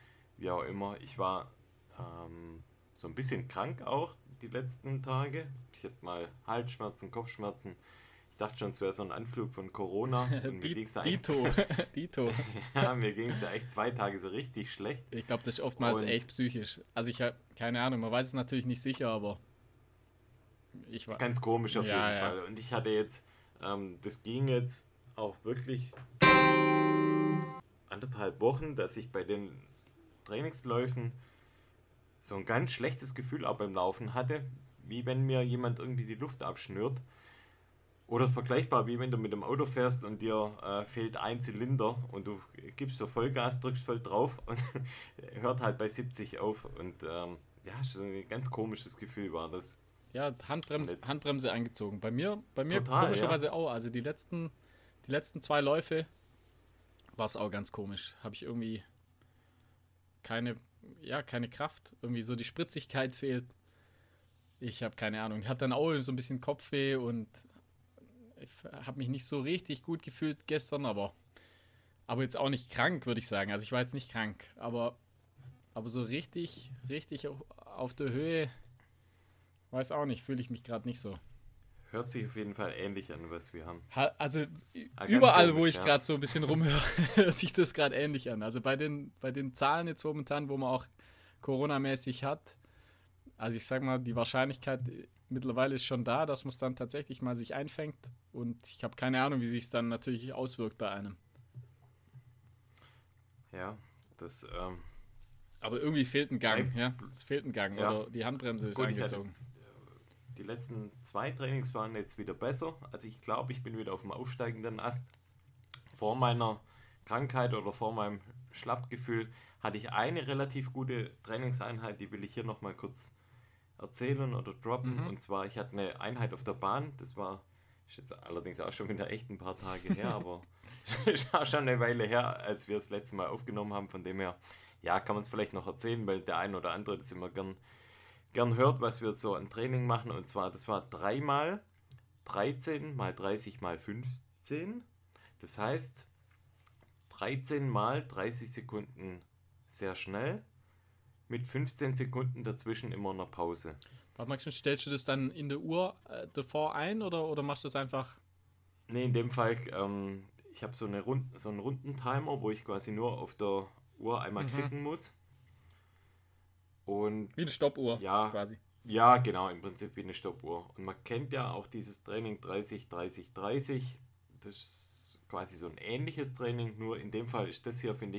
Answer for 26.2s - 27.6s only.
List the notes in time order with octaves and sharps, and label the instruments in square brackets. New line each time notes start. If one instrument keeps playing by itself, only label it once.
[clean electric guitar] D#3 F#3 G4 [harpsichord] C4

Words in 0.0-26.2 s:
wie auch immer. Ich war ähm, so ein bisschen krank auch die letzten Tage. Ich hatte mal Halsschmerzen, Kopfschmerzen. Ich dachte schon, es wäre so ein Anflug von Corona. Und mir ging's da Dito. Dito. ja, mir ging es ja echt zwei Tage so richtig schlecht. Ich glaube, das ist oftmals Und echt psychisch. Also ich habe keine Ahnung, man weiß es natürlich nicht sicher, aber ich war... Ganz komisch auf ja, jeden ja. Fall. Und ich hatte jetzt ähm, das ging jetzt auch wirklich